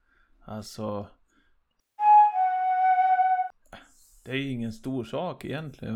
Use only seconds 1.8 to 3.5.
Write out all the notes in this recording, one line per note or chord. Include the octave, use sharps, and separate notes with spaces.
G#5
F#5